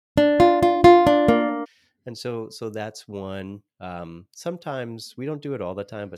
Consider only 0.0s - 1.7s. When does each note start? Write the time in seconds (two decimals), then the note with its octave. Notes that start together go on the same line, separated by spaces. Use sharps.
0.17 D4
0.40 F4
0.63 F4
0.84 F4
1.07 D4
1.28 A#3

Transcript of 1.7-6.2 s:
and so so that's one um, sometimes we don't do it all the time but